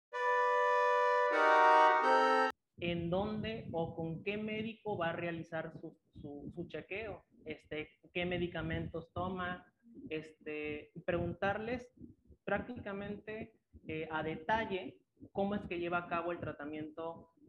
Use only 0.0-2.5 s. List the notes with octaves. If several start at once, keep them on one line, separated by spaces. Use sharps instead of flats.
B4 D5
D#4 F#4 G4 A#4 F#5 A#5
C4 A4 A#5 G6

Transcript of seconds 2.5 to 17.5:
¿en dónde o con qué médico va a realizar su, su, chequeo? Este, ¿Qué medicamentos toma? Este, preguntarles prácticamente eh, a detalle cómo es que lleva a cabo el tratamiento